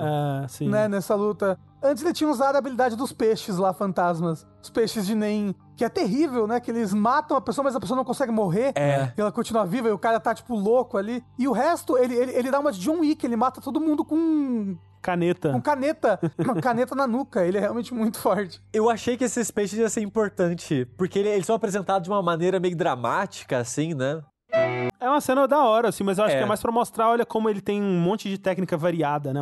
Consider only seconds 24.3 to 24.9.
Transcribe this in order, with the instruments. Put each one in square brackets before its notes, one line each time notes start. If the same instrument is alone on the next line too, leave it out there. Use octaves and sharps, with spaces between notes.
[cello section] B2 B3 E4 [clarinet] E5